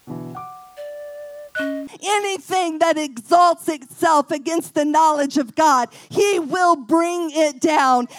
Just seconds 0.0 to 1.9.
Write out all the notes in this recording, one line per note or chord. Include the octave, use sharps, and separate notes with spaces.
B2 D3 E3
F#5 D6
D5
C#4 D#5 F#6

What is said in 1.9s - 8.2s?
Anything that exalts itself against the knowledge of God, he will bring it down.